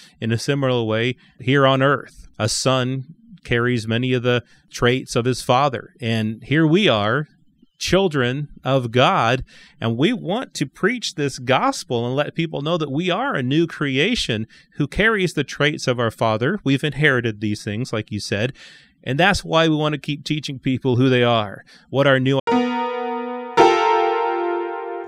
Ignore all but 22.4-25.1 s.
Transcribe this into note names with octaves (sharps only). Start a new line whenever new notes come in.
B3 A#4
F4 G4 A4 A#4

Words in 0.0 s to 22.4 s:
in a similar way, here on earth, a son carries many of the traits of his father. And here we are, children of God, and we want to preach this gospel and let people know that we are a new creation who carries the traits of our Father. We've inherited these things, like you said, and that's why we want to keep teaching people who they are, what our new